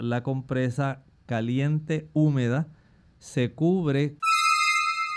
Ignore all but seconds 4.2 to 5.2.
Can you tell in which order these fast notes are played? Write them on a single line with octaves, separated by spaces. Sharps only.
E6 D#7 D#6 C7